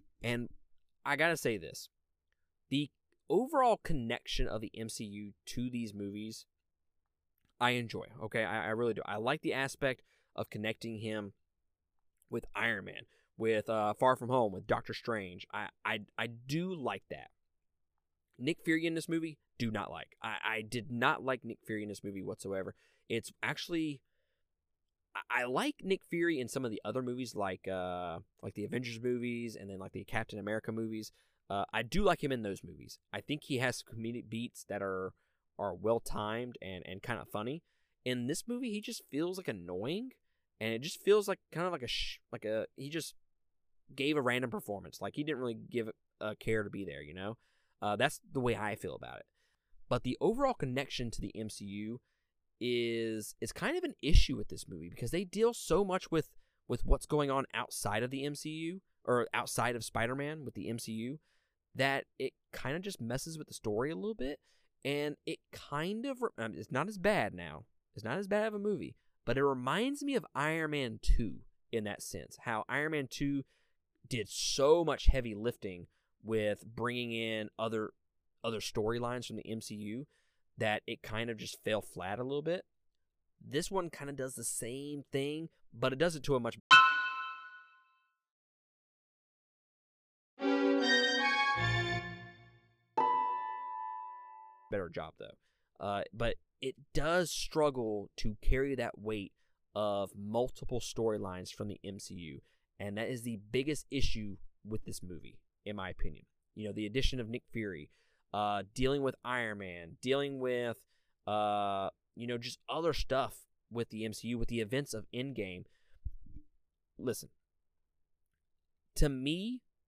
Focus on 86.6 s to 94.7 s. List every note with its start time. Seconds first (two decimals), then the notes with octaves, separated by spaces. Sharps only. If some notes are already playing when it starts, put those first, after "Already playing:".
86.71 C6 E6 F#6 E7
90.40 C#4 G4 B4
90.79 B3 G6 A#6
91.19 G#5 C#6 G#6
91.57 A#1 F4 A6 C#7
92.97 A5 B5